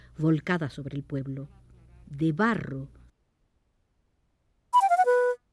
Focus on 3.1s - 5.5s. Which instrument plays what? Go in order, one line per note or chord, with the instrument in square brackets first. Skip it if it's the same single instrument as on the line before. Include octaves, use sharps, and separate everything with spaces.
[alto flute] B5
G5
F5
F#5
B4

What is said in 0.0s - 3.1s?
volcada sobre el pueblo, de barro,